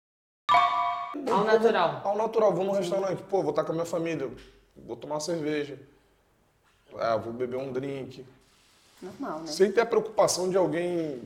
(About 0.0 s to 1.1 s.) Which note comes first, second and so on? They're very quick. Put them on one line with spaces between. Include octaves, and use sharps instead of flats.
D6 B5 F5 C#6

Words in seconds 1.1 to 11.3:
bom. Ao natural. Ao natural. Vou no restaurante, pô, vou estar com a minha família, vou tomar uma cerveja. Ah, vou beber um drink. Normal, né? Sem ter a preocupação de alguém